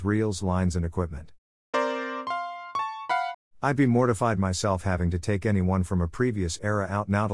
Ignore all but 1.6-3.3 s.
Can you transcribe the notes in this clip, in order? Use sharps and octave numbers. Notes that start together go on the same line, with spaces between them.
C4 A#4 C5 D5
F5 C6
A5 C#6
F5 F#5 B5